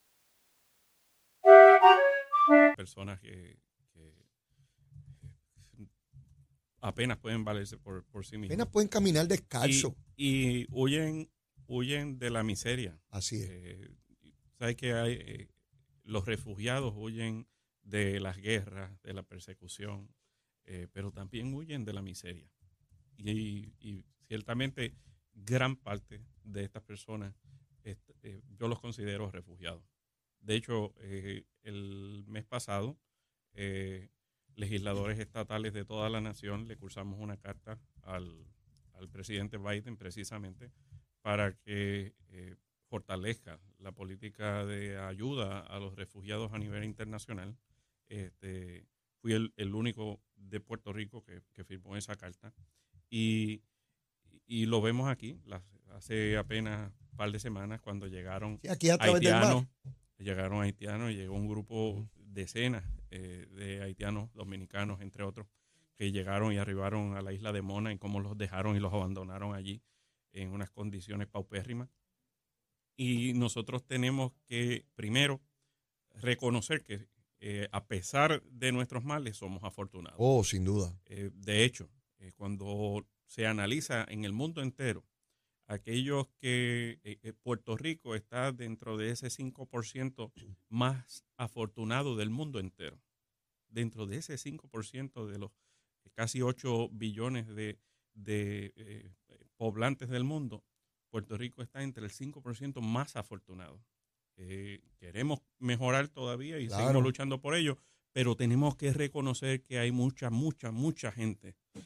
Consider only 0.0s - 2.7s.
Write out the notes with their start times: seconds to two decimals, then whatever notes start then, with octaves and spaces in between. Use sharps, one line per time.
1.44 G4 E5 F#5
1.81 F#4 G4 A#5
1.94 C#5
2.32 D6
2.47 D4 E5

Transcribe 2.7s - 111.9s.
Personas que, apenas pueden valerse por, sí mismos. Apenas pueden caminar descalzo. Y, huyen, huyen de la miseria. Así es. Eh, ¿Sabes que hay? Eh, los refugiados huyen de las guerras, de la persecución, eh, pero también huyen de la miseria. Y, y, ciertamente gran parte de estas personas yo los considero refugiados. De hecho, el mes pasado, legisladores estatales de toda la nación le cursamos una carta al, presidente Biden precisamente para que fortalezca la política de ayuda a los refugiados a nivel internacional. Este, fui el, único de Puerto Rico que, firmó esa carta. Y, y, lo vemos aquí, hace apenas par de semanas cuando llegaron haitianos, llegaron haitianos y llegó un grupo decenas eh, de haitianos dominicanos, entre otros, que llegaron y arribaron a la isla de Mona y cómo los dejaron y los abandonaron allí en unas condiciones paupérrimas. Y nosotros tenemos que, primero, reconocer que eh, a pesar de nuestros males somos afortunados. Oh, sin duda. Eh, de hecho, cuando se analiza en el mundo entero aquellos que eh, eh, Puerto Rico está dentro de ese 5% más afortunado del mundo entero. Dentro de ese 5% de los casi 8 billones de, eh, poblantes del mundo, Puerto Rico está entre el 5% más afortunado. queremos mejorar todavía y seguimos luchando por ello, pero tenemos que reconocer que hay mucha, mucha, mucha gente